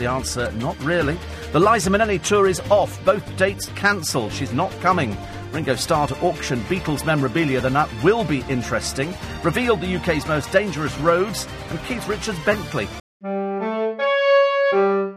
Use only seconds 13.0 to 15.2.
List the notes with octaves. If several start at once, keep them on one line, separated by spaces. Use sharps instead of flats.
G3
A3
C#5
G3